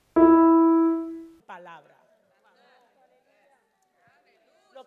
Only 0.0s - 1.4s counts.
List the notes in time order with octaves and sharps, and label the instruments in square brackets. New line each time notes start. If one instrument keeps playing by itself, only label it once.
[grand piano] E4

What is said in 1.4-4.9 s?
palabra. Lo